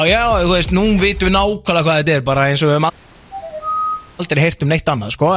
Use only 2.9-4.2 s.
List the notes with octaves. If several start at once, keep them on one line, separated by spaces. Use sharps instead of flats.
G5
E5
D#5
D#6